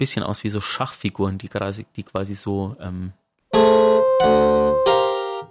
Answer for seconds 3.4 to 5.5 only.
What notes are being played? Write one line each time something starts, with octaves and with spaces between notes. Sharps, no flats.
A3 G#4 C5
D2 F#5
G4 A#4 F5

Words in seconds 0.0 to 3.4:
bisschen aus wie so Schachfiguren, die quasi, die quasi so, ähm,